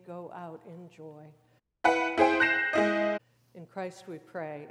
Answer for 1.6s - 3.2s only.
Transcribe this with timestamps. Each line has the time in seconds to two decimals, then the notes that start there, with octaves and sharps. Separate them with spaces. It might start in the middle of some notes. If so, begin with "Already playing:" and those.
1.84 E4 B4 F#5
2.18 E4 G#4 C5 G5
2.40 F#6 G6 A#6 C7 E7
2.73 G#3 E4 D#5